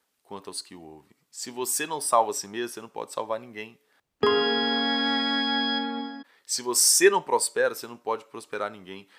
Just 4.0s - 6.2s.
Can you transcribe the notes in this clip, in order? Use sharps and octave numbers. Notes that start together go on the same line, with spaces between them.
A#3 C#4 G#4 F5 C6 G#6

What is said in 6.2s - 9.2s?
Se você não prospera, você não pode prosperar ninguém.